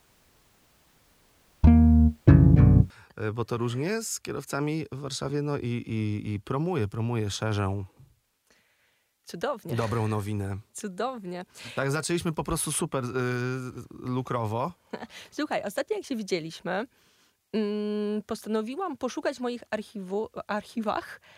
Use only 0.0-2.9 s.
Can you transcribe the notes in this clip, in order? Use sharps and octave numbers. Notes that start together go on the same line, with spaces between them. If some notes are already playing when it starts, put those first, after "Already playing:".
D#2 A#3
B1 F2 C#3 E3
A#1 F#2 B2 D3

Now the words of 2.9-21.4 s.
e, bo to różnie z kierowcami w Warszawie, no i, i, i promuję, promuję, szerzę. Cudownie. Dobrą nowinę. Cudownie. Tak, zaczęliśmy po prostu super y, lukrowo. Słuchaj, ostatnio jak się widzieliśmy, postanowiłam poszukać w moich archiwu, archiwach